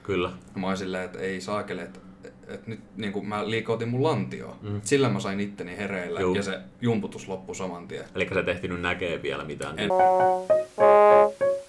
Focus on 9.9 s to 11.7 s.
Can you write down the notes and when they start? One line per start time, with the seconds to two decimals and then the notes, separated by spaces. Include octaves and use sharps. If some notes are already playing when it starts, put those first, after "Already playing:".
Already playing: F#3
9.99 F#5
10.20 F#5
10.50 D#5
10.80 G#3 C#5
11.10 C#5
11.41 C#5